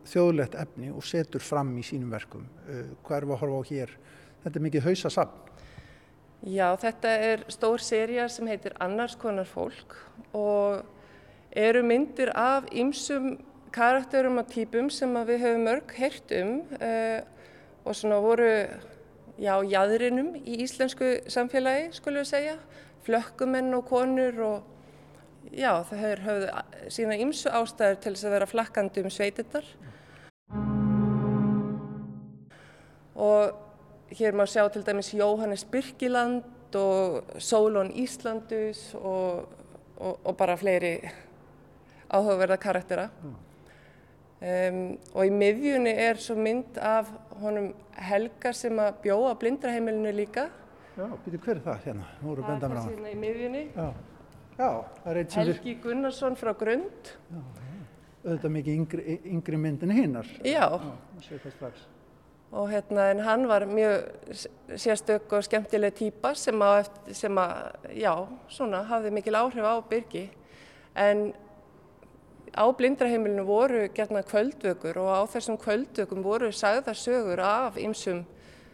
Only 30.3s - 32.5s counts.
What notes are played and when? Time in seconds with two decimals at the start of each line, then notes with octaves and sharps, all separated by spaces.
30.50 D2 C3 G#3